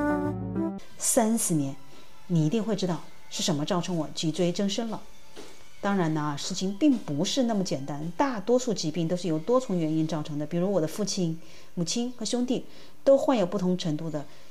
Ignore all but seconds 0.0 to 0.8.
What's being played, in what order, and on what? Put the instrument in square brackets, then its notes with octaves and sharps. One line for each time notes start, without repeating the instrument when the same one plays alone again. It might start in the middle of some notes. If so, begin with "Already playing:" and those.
Already playing: [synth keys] A1 [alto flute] D4
[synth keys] F#3
A2
A1
[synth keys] G3 [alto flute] E4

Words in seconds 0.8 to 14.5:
三十年，你一定会知道是什么造成我脊椎增生了。当然呢，事情并不是那么简单。大多数疾病都是由多重原因造成的，比如我的父亲、母亲和兄弟都患有不同程度的